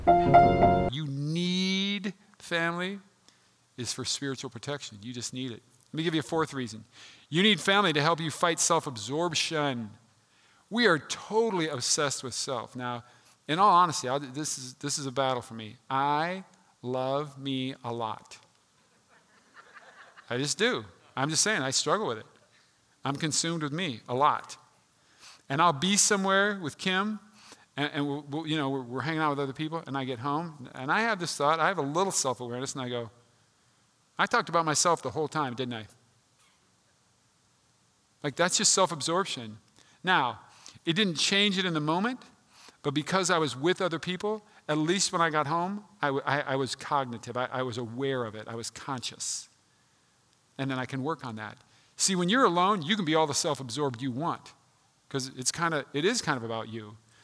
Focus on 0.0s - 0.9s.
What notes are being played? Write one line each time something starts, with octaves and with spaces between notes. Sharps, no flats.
F3 F5
C#3
F5
F#2
F#2 F5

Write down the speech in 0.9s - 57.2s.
You need family, is for spiritual protection. You just need it. Let me give you a fourth reason. You need family to help you fight self absorption. We are totally obsessed with self. Now, in all honesty, I'll, this, is, this is a battle for me. I love me a lot. I just do. I'm just saying, I struggle with it. I'm consumed with me a lot. And I'll be somewhere with Kim, and, and we'll, we'll, you know, we're, we're, hanging out with other people, and I get home, and I have this thought. I have a little self awareness, and I go, I talked about myself the whole time, didn't I? Like, that's just self absorption. Now, it didn't change it in the moment, but because I was with other people, at least when I got home, I, I, I was cognitive. I, I was aware of it. I was conscious. And then I can work on that. See, when you're alone, you can be all the self absorbed you want because it's kind of, it is kind of about you.